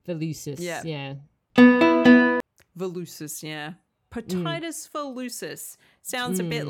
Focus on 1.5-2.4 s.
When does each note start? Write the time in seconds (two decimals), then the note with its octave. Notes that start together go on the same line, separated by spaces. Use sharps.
1.58 B3
1.81 E4
2.05 B3